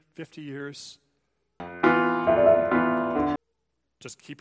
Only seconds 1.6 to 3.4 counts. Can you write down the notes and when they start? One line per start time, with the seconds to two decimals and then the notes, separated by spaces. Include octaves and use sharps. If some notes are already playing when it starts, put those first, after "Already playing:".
Already playing: F2
1.83 E3 B3 F4
2.27 F2 E5
2.37 D5
2.46 E5
2.71 E3 B3 F4
3.15 D3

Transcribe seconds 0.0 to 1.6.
50 years.